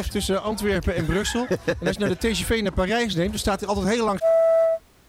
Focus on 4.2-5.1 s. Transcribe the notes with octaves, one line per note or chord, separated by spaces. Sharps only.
E5